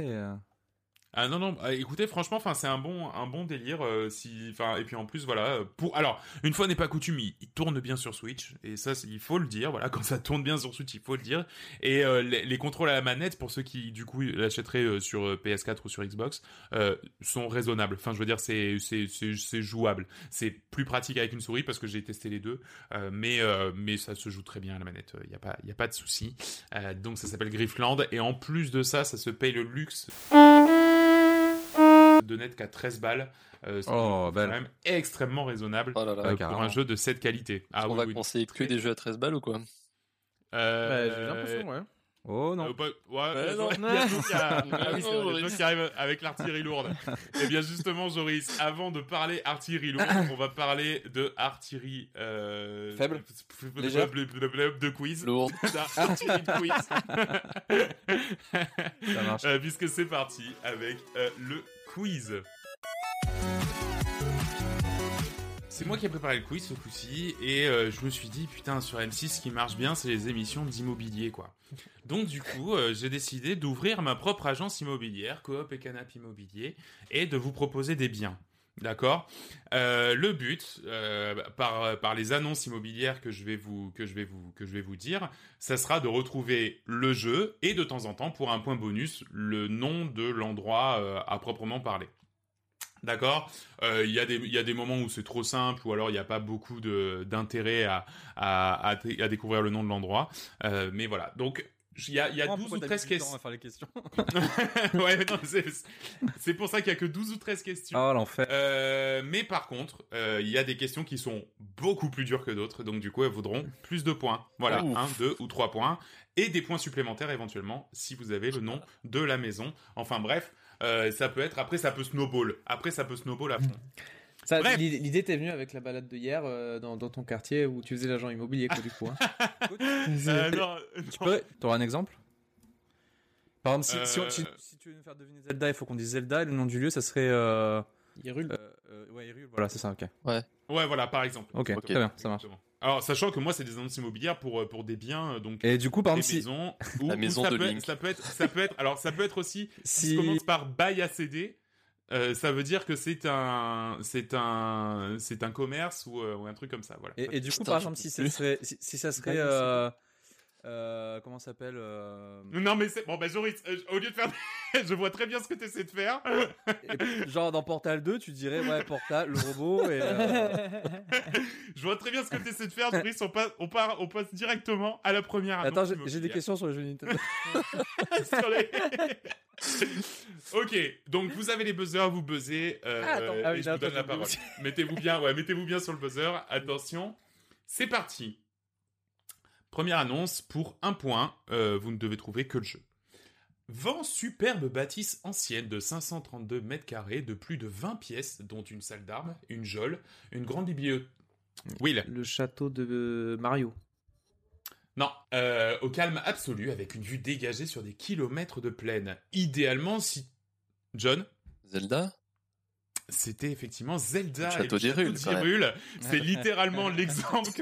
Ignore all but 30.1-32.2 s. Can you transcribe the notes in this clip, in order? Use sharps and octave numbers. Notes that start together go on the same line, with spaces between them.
D4
E4
D#4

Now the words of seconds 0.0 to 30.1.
et, euh, Ah non non, bah, écoutez franchement, enfin c'est un bon un bon délire euh, si enfin et puis en plus voilà euh, pour alors une fois n'est pas coutume, il, tourne bien sur Switch et ça il faut le dire voilà quand ça tourne bien sur Switch il faut le dire et euh, les, les contrôles à la manette pour ceux qui du coup l'achèteraient euh, sur euh, PS4 ou sur Xbox euh, sont raisonnables. Enfin je veux dire c'est c'est c'est jouable. C'est plus pratique avec une souris parce que j'ai testé les deux mais mais ça se joue très bien à la manette. Il y a pas il y a pas de souci. Donc ça s'appelle Griffland et en plus de ça ça se paye le luxe